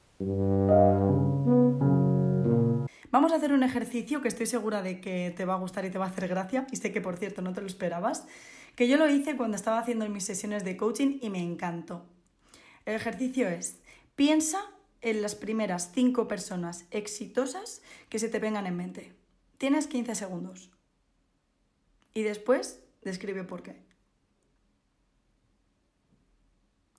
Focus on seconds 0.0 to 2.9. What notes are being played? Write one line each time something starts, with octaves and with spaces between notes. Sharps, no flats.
G2
D#5 F5
C#3
B3
F#2 C#3
A#2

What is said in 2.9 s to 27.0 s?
vamos a hacer un ejercicio que estoy segura de que te va a gustar y te va a hacer gracia, y sé que por cierto no te lo esperabas, que yo lo hice cuando estaba haciendo mis sesiones de coaching y me encantó. El ejercicio es, piensa en las primeras cinco personas exitosas que se te vengan en mente. Tienes 15 segundos. Y después describe por qué.